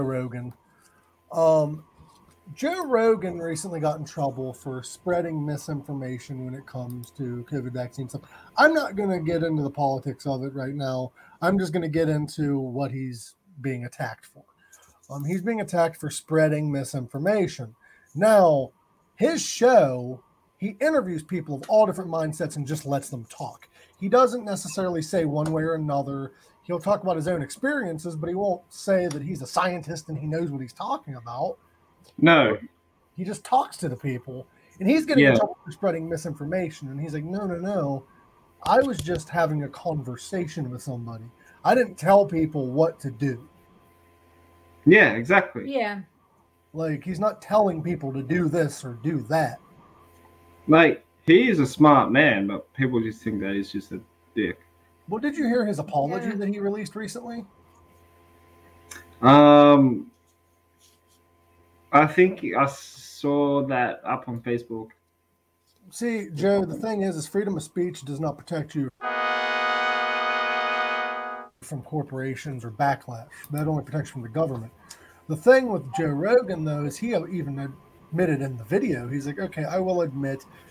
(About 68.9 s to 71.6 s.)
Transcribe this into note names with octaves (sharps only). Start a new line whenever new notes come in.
A#3 B3 F#4 G#4 D#5 F#5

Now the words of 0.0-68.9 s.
Rogan. Um, Joe Rogan recently got in trouble for spreading misinformation when it comes to COVID vaccine stuff. I'm not going to get into the politics of it right now. I'm just going to get into what he's being attacked for. Um, he's being attacked for spreading misinformation. Now, his show, he interviews people of all different mindsets and just lets them talk. He doesn't necessarily say one way or another he'll talk about his own experiences, but he won't say that he's a scientist and he knows what he's talking about. No. He just talks to the people, and he's getting in Yeah. trouble for spreading misinformation. And he's like, "No, no, no, I was just having a conversation with somebody. I didn't tell people what to do. Yeah, exactly. Yeah. Like he's not telling people to do this or do that. Like he is a smart man, but people just think that he's just a dick. Well, did you hear his apology Yeah. that he released recently? Um, I think I saw that up on Facebook. See, Joe, the thing is, is freedom of speech does not protect you